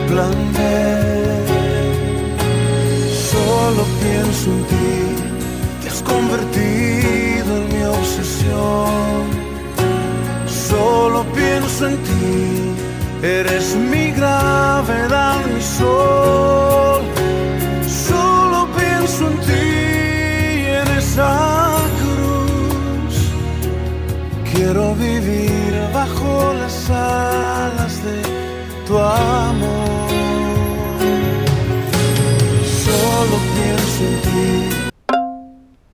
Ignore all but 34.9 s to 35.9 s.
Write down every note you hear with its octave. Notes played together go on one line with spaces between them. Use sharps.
C4 F5